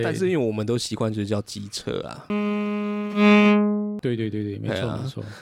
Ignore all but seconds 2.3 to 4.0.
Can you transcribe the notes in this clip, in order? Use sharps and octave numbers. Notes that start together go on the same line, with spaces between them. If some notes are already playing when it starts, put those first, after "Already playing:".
Already playing: G#3
G#3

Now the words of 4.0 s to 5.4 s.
对对对对，没错没错。